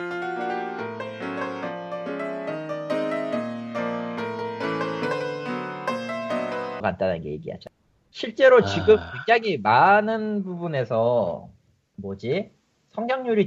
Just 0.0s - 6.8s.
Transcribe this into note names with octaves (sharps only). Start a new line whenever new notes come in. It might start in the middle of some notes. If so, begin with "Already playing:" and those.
Already playing: F3 F4
F4
F#4
A#3 D4 F#4
G4
A2 A#4
C5
F#3 A3 C#4
C#5
C5
F3 D5
D5
G#3 C#4
E5
D#3 D#5
D5
G#3 C4 D#4 D#5
E5
A#2 D#5
F3 A#3 D5
A2 A#4
A#4
E3 A3 C#4 B4
C5
D3 B4
C5
B4
F#3 B3
A#2 C5
E5
F#3 B3 D4 D#5
B4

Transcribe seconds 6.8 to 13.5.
간단하게 얘기하자 실제로 아. 지금 굉장히 많은 부분에서 뭐지 성장률이